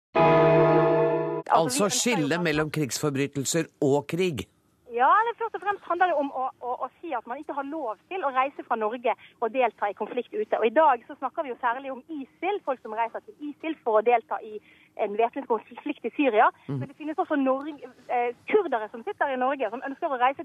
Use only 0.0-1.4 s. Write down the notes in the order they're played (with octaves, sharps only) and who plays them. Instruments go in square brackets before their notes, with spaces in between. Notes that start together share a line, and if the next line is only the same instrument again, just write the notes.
[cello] D#3 [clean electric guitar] E4 G#4 [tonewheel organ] F4 A#4 A5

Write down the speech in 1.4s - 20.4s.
Altså altså skille mellom krigsforbrytelser og krig. Ja, eller først og fremst handler det om å, å, å si at man ikke har lov til å reise fra Norge og delta i konflikt ute. Og I dag så snakker vi jo særlig om ISIL, folk som reiser til ISIL for å delta i en væpnet konflikt i Syria. Men det finnes også Norge, eh, kurdere som sitter i Norge, som ønsker å reise